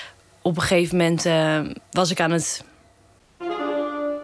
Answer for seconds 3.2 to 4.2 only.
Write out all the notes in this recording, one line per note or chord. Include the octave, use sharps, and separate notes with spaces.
F4
G#4
D4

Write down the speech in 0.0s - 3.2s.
op een gegeven moment uh, was ik aan het